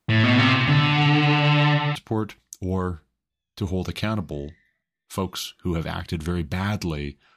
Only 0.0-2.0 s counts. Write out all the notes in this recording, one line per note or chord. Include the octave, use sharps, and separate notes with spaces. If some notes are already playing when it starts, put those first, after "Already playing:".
A2
B2
C3
D3